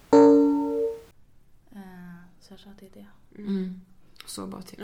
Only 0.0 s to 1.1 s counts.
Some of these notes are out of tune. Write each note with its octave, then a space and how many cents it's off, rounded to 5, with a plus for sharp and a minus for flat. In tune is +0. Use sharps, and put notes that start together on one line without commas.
D4 -45 A#4 -40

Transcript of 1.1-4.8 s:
Eh, Så jag tror att det är det. Mm. Så bra tips.